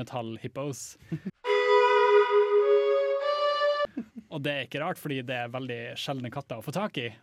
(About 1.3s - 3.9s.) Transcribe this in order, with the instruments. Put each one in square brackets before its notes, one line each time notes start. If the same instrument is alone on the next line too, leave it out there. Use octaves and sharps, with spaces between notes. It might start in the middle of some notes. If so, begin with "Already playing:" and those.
[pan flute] G#4 [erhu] B4
[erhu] C#5
D5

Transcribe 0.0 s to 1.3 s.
metallhippos.